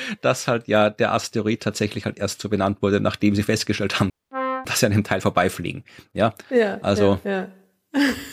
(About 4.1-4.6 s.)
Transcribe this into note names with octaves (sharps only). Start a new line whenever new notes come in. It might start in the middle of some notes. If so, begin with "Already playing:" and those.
C4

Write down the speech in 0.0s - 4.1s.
dass halt ja der Asteroid tatsächlich halt erst so benannt wurde, nachdem sie festgestellt haben,